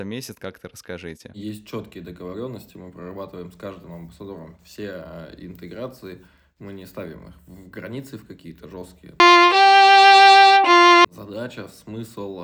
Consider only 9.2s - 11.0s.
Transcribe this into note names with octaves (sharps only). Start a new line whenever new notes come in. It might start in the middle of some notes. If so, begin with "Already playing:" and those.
Already playing: F4
G4
F4